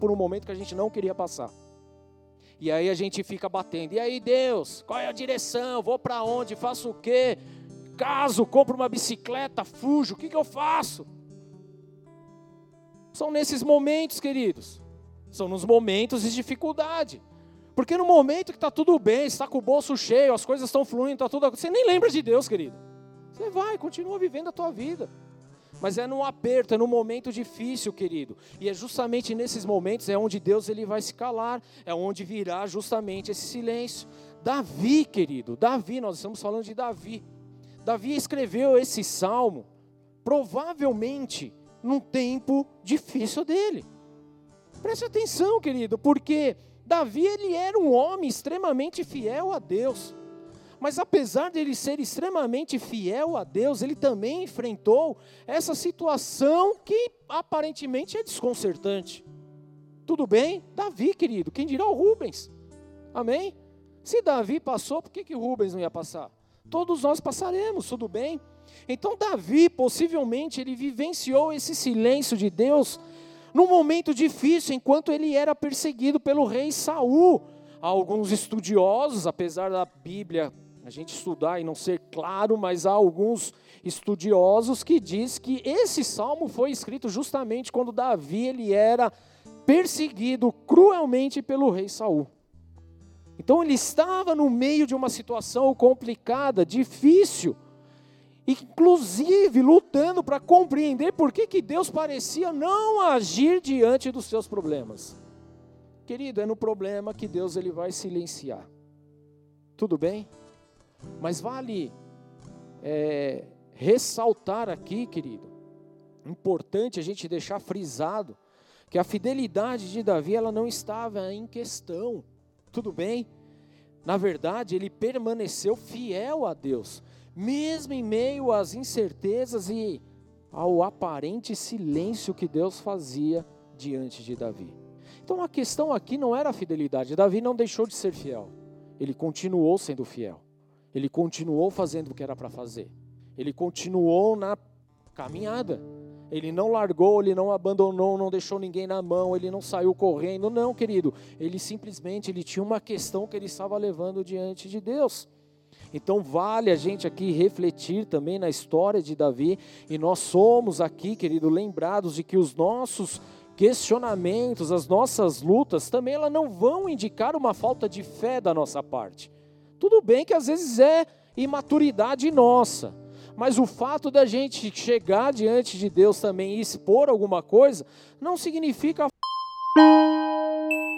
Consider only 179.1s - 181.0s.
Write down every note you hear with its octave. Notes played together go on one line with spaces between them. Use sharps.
C6
D#4 D#5 G#5 B5
E7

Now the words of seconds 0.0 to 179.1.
por um momento que a gente não queria passar. E aí a gente fica batendo. E aí, Deus, qual é a direção? Vou para onde? Faço o quê? Caso, compro uma bicicleta, fujo, o que, que eu faço? São nesses momentos, queridos. São nos momentos de dificuldade. Porque no momento que está tudo bem, está com o bolso cheio, as coisas estão fluindo, está tudo. Você nem lembra de Deus, querido. Você vai, continua vivendo a tua vida. Mas é no aperto, é no momento difícil, querido. E é justamente nesses momentos é onde Deus ele vai se calar, é onde virá justamente esse silêncio. Davi, querido, Davi, nós estamos falando de Davi. Davi escreveu esse salmo, provavelmente num tempo difícil dele. Preste atenção, querido, porque Davi ele era um homem extremamente fiel a Deus. Mas apesar de ele ser extremamente fiel a Deus, ele também enfrentou essa situação que aparentemente é desconcertante. Tudo bem? Davi, querido, quem dirá o Rubens? Amém? Se Davi passou, por que, que Rubens não ia passar? Todos nós passaremos, tudo bem? Então Davi, possivelmente, ele vivenciou esse silêncio de Deus num momento difícil, enquanto ele era perseguido pelo rei Saul. Há alguns estudiosos, apesar da Bíblia a gente estudar e não ser claro, mas há alguns estudiosos que diz que esse salmo foi escrito justamente quando Davi ele era perseguido cruelmente pelo rei Saul. Então ele estava no meio de uma situação complicada, difícil. Inclusive lutando para compreender por que, que Deus parecia não agir diante dos seus problemas. Querido, é no problema que Deus ele vai silenciar. Tudo bem? Mas vale é, ressaltar aqui, querido, importante a gente deixar frisado que a fidelidade de Davi ela não estava em questão. Tudo bem? Na verdade, ele permaneceu fiel a Deus, mesmo em meio às incertezas e ao aparente silêncio que Deus fazia diante de Davi. Então a questão aqui não era a fidelidade. Davi não deixou de ser fiel. Ele continuou sendo fiel. Ele continuou fazendo o que era para fazer. Ele continuou na caminhada. Ele não largou, ele não abandonou, não deixou ninguém na mão, ele não saiu correndo, não, querido. Ele simplesmente ele tinha uma questão que ele estava levando diante de Deus. Então vale a gente aqui refletir também na história de Davi e nós somos aqui, querido, lembrados de que os nossos questionamentos, as nossas lutas também elas não vão indicar uma falta de fé da nossa parte. Tudo bem que às vezes é imaturidade nossa mas o fato da gente chegar diante de Deus também e expor alguma coisa, não significa